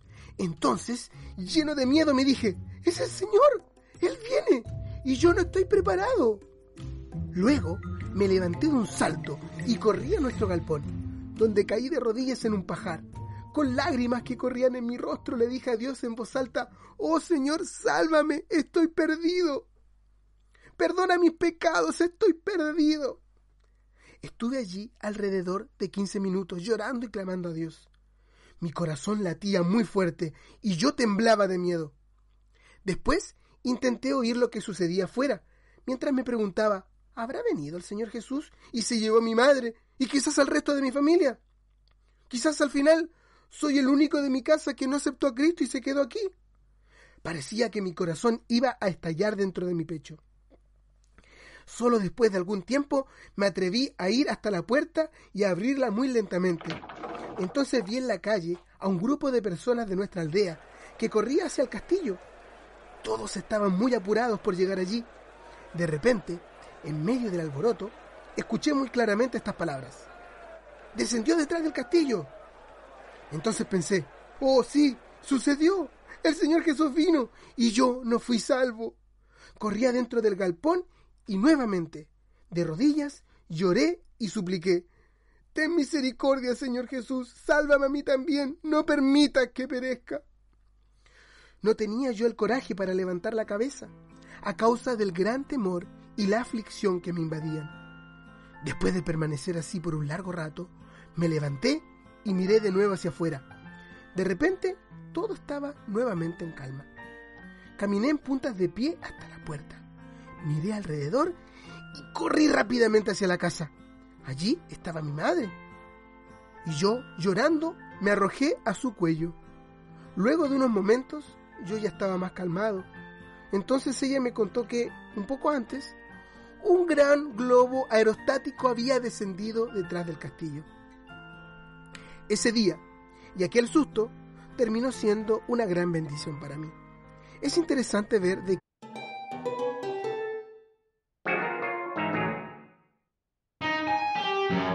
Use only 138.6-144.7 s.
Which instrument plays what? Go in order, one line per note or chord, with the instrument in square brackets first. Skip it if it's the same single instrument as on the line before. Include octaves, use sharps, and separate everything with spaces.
[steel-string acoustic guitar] A3
G5
E2
B4
C#4
G4
A4
[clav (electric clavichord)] F3 G3 G#3 D4 F#4 G4
B3 F4 G#4 A#4
F4 C#5
G#2 E3 D#4 E5 A#5
A1 D2 F#3 G#4 A#5
[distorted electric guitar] D#4
G#5
G4
F#2